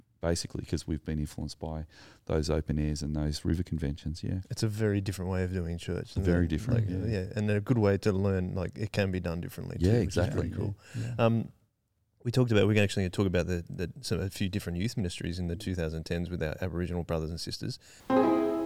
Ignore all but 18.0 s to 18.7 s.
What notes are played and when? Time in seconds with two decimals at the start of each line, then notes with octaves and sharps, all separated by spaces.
18.10 C4
18.16 G#4
18.23 E4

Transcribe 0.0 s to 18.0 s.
basically because we've been influenced by those open airs and those river conventions. Yeah. It's a very different way of doing church. Very it? different, Like, yeah. yeah. and a good way to learn. Like it can be done differently. Yeah, too, which is exactly. cool. Yeah. Um, we talked about we're actually going to talk about the, the some, a few different youth ministries in the 2010s with our Aboriginal brothers and sisters.